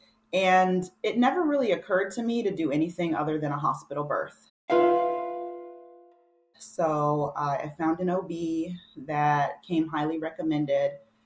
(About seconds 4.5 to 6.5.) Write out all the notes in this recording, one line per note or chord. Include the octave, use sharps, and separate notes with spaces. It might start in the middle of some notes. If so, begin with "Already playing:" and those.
F4 B4 E5 F5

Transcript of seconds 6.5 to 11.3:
So uh, I found an OB that came highly recommended.